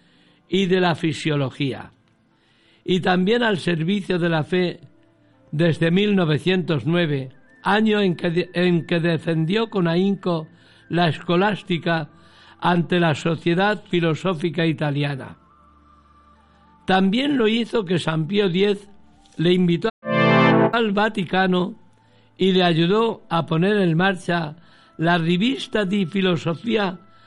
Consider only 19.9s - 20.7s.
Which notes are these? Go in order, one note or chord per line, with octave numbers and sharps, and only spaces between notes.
C3 E3 A3 C5 D5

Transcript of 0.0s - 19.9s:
y de la fisiología, y también al servicio de la fe desde 1909, año en que, en que defendió con ahínco la escolástica ante la sociedad filosófica italiana. También lo hizo que San Pío X le invitó